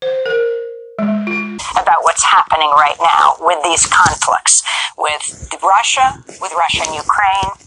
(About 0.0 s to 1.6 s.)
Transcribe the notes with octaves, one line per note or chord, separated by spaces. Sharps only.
C5
A#4
G#3
F4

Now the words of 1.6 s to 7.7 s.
about what's happening right now with these conflicts with Russia, with Russia and Ukraine,